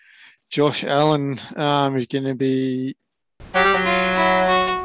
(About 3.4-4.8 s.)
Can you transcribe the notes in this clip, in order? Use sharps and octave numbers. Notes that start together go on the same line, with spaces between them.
F#3 G4
G3
F#3
F4
E4
F#4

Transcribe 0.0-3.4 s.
Josh Allen um, is going to be